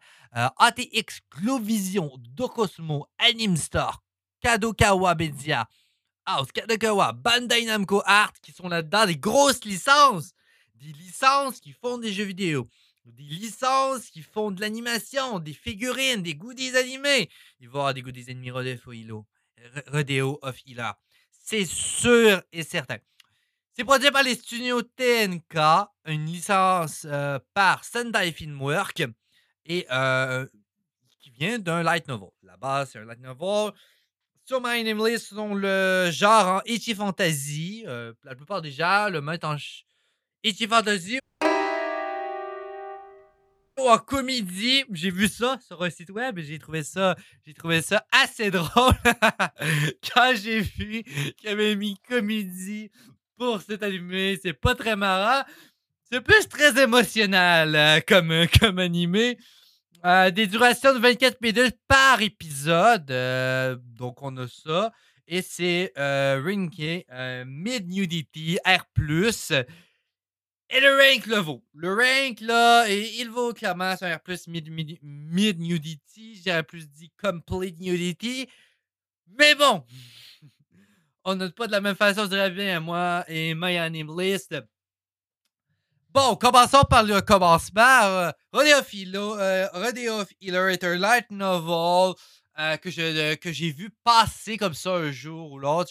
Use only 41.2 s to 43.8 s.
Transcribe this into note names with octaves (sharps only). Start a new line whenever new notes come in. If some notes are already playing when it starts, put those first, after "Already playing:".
D#4 E4 F#4 G4 D#5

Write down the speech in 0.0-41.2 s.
ATX, Glovision, Docosmo, Animstar, Kadokawa Media, House, Kadokawa, Bandai Namco Art, qui sont là-dedans, des grosses licences, des licences qui font des jeux vidéo, des licences qui font de l'animation, des figurines, des goodies animés. Il va y avoir des goodies animés Rodeo, of Hila. C'est sûr et certain. C'est produit par les studios TNK, une licence euh, par Sendai Filmwork et euh, qui vient d'un light novel. La base, c'est un light novel. Sur My Name List, sont le genre en Ichi Fantasy. Euh, la plupart des gens le mettent en Ichi Fantasy